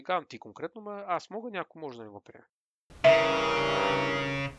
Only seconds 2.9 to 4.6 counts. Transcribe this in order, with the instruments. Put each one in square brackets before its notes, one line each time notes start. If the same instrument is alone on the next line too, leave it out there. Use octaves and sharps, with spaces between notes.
[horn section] G2 E3 A#4 [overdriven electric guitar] C#3 [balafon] E5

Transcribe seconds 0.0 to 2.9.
казвам ти конкретно, но аз мога, някой може да не го приеме.